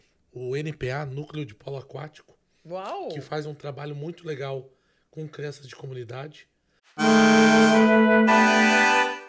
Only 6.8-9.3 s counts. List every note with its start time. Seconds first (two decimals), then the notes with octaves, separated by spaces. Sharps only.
6.99 D#3 G#3 A3 G5
7.73 B4
8.27 B3 D4 G4 B4 A5 B5